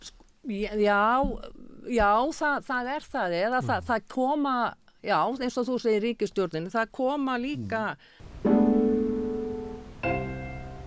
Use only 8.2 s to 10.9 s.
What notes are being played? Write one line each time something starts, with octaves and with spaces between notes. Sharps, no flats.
G#3 A3 B3 D4 A4
C2 C5 F5 E7